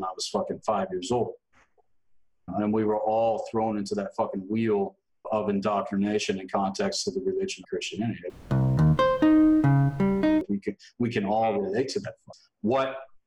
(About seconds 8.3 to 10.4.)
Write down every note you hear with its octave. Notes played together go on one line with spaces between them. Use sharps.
C2
D#2
C5
D#4
C#3
G3
D#4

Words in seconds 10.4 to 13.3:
We can, we can all relate to that. What